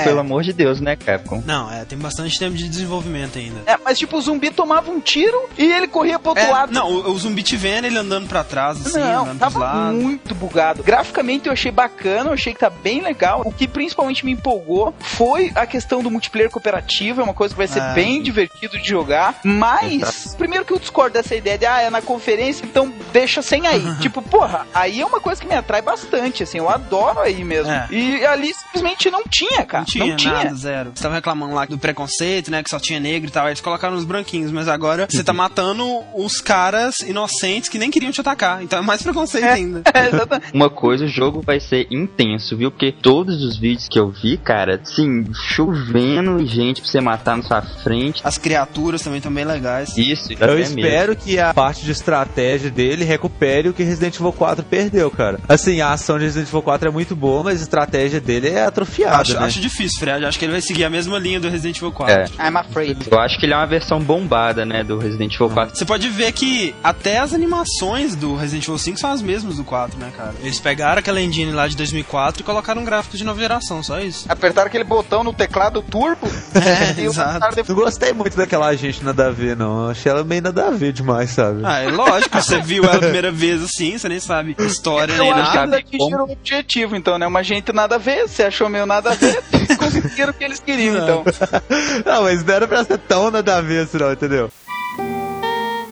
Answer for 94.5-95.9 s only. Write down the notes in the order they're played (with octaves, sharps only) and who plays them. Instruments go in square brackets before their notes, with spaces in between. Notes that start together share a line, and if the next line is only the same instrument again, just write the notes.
[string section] B5 D6
[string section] E2 A#2 [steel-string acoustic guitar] G4
[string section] A3 [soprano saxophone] A#4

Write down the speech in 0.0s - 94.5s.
pelo amor de Deus, né, Capcom? Não, é, tem bastante tempo de desenvolvimento ainda. É, mas tipo, o zumbi tomava um tiro e ele corria pro outro É, lado. não, o, o zumbi te vendo, ele andando pra trás, assim, Não, andando pros tava lados. muito bugado. Graficamente eu achei bacana, eu achei que tá bem legal. O que principalmente me empolgou foi a questão do multiplayer cooperativo, é uma coisa que vai ser É. bem divertido de jogar. Mas, primeiro que eu discordo dessa ideia de, ah, é na conferência, então deixa sem aí. tipo, porra, aí é uma coisa que me atrai bastante, assim, eu adoro aí mesmo. É. E ali simplesmente não tinha, cara. Não tinha, nada, zero. Você tava reclamando lá do preconceito, né? Que só tinha negro e tal. Aí eles colocaram os branquinhos, mas agora você tá matando os caras inocentes que nem queriam te atacar. Então é mais preconceito ainda. É, exatamente. Uma coisa, o jogo vai ser intenso, viu? Porque todos os vídeos que eu vi, cara, sim, chovendo gente pra você matar na sua frente. As criaturas também estão bem legais. Isso, Eu até espero que a parte de estratégia dele recupere o que Resident Evil 4 perdeu, cara. Assim, a ação de Resident Evil 4 é muito boa, mas a estratégia dele é atrofiada, Acho, né? acho difícil, Fred. Acho que ele vai seguir a mesma linha do Resident Evil 4. É. I'm afraid. Eu acho que ele é uma versão bombada, né, do Resident Evil 4. Você pode ver que até as animações do Resident Evil 5 são as mesmas do 4, né, cara? Eles pegaram aquela engine lá de 2004 e colocaram um gráfico de nova geração, só isso. Apertaram aquele botão no teclado turbo. É, e exato. depois- Não gostei muito daquela agente nada a ver, não. Eu achei ela meio nada a ver demais, sabe? Ah, é lógico, você viu ela a primeira vez assim, você nem sabe história nem acho que nada. eles atingiram o objetivo, então, né? Uma gente nada a ver, você achou meio nada a ver, conseguiram o que eles queriam, então. Não, mas não era pra ser tão nada a ver assim, não, entendeu?